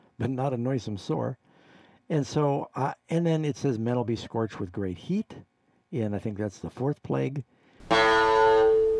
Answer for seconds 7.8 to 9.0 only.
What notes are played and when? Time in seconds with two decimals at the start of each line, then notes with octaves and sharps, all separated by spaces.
7.91 A2